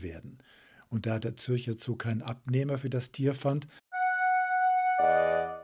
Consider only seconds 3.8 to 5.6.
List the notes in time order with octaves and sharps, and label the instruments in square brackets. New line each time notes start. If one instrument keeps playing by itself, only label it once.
[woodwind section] F#5
[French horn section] E2 D5 D#5